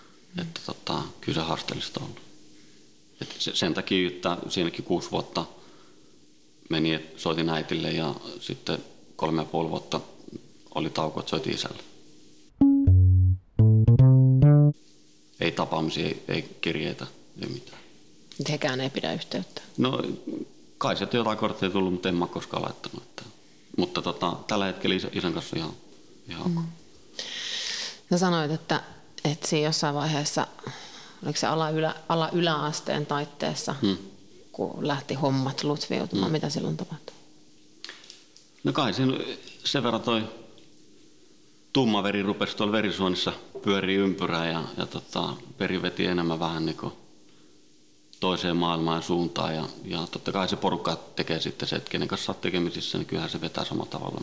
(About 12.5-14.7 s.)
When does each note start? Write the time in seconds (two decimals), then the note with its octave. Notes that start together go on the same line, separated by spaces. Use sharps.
12.61 C#4
12.87 F#2
13.59 A2
13.88 A#2
13.99 C3
14.42 D3